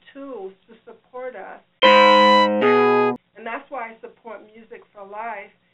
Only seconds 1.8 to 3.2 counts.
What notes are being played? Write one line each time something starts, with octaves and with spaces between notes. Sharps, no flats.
G#2 C5 B5
B2 G#4